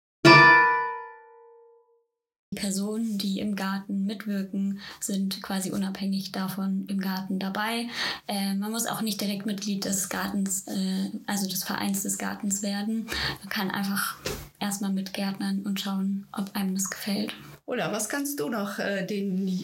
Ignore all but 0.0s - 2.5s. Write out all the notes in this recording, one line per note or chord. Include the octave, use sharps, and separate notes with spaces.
A#4 B4 A5 D6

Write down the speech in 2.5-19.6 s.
Personen, die im Garten mitwirken, sind quasi unabhängig davon im Garten dabei. Äh, man muss auch nicht direkt Mitglied des Gartens, äh, also des Vereins des Gartens werden. Man kann einfach erstmal mitgärtnern und schauen, ob einem das gefällt. Oder was kannst du noch äh, den